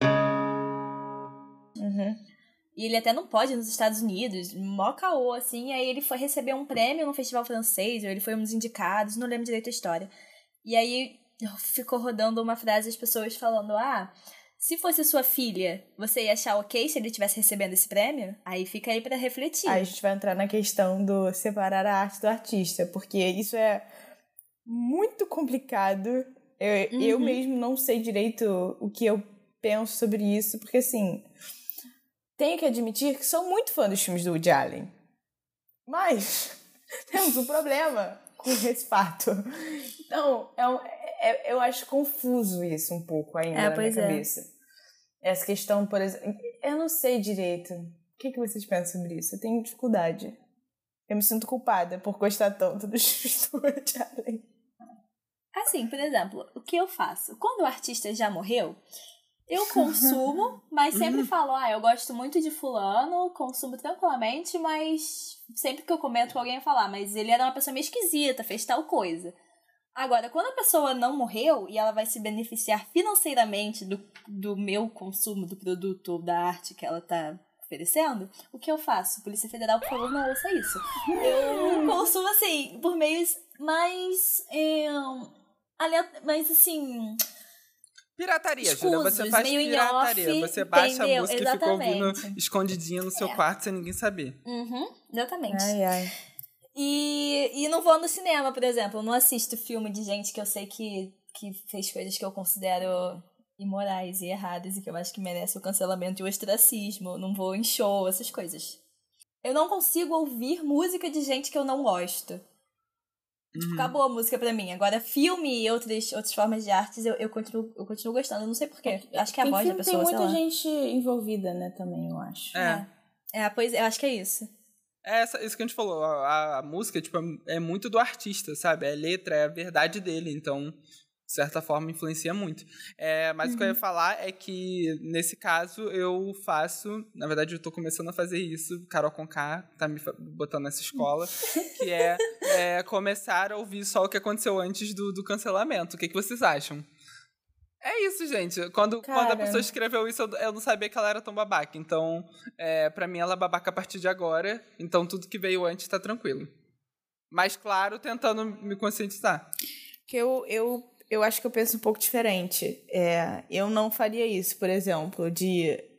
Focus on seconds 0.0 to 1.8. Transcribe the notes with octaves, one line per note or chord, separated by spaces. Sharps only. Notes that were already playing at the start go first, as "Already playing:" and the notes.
C#3 G#3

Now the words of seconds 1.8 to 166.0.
Uhum. E ele até não pode ir nos Estados Unidos, mó caô, assim. Aí ele foi receber um prêmio no festival francês, ou ele foi um dos indicados, não lembro direito a história. E aí ficou rodando uma frase as pessoas falando: Ah, se fosse sua filha, você ia achar ok se ele estivesse recebendo esse prêmio? Aí fica aí para refletir. Aí a gente vai entrar na questão do separar a arte do artista, porque isso é muito complicado eu, uhum. eu mesmo não sei direito o que eu penso sobre isso, porque assim, tenho que admitir que sou muito fã dos filmes do Woody Allen. Mas temos um problema com esse fato. Então, é, um, é, eu acho confuso isso um pouco ainda é, na minha é. cabeça. Essa questão, por exemplo, eu não sei direito. O que, que vocês pensam sobre isso? Eu tenho dificuldade. Eu me sinto culpada por gostar tanto dos filmes do Woody Allen. Assim, por exemplo, o que eu faço? Quando o artista já morreu, Eu consumo, mas sempre falo, ah, eu gosto muito de fulano, consumo tranquilamente, mas sempre que eu comento com alguém, eu falo, ah, mas ele era uma pessoa meio esquisita, fez tal coisa. Agora, quando a pessoa não morreu e ela vai se beneficiar financeiramente do, do meu consumo do produto ou da arte que ela tá oferecendo, o que eu faço? Polícia Federal, por favor, não ouça isso. Eu consumo, assim, por meios mais. É, mais assim. Pirataria, Júlia. Você faz pirataria. off, você baixa entendeu? a música e fica ouvindo Exatamente. escondidinha no seu É. quarto sem ninguém saber. Uhum, exatamente. Ai, ai. E, e não vou no cinema, por exemplo. Eu não assisto filme de gente que eu sei que, que fez coisas que eu considero imorais e erradas e que eu acho que merece o cancelamento e o ostracismo. Não vou em show, essas coisas. Eu não consigo ouvir música de gente que eu não gosto. Tipo, Uhum. acabou a música pra mim. Agora, filme e outras, outras formas de artes eu, eu, continuo, eu continuo gostando. Eu não sei porquê. Eu acho que é a tem, voz da pessoa, tem sei muita lá. gente envolvida, né, também, eu acho. É. É, pois eu acho que é isso. É essa, isso que a gente falou. A, a música, tipo, é muito do artista, sabe? É letra, é a verdade dele. Então, de certa forma, influencia muito. É, mas o que eu ia Uhum. falar é que, nesse caso, eu faço... Na verdade, eu tô começando a fazer isso. Carol Conká tá me botando nessa escola. que é, é começar a ouvir só o que aconteceu antes do, do cancelamento. O que, que vocês acham? É isso, gente. Quando, quando a Cara. pessoa escreveu isso, eu, eu não sabia que ela era tão babaca. Então, é, para mim, ela é babaca a partir de agora. Então, tudo que veio antes tá tranquilo. Mas, claro, tentando me conscientizar. Que eu, eu, eu acho que eu penso um pouco diferente. É, eu não faria isso, por exemplo, de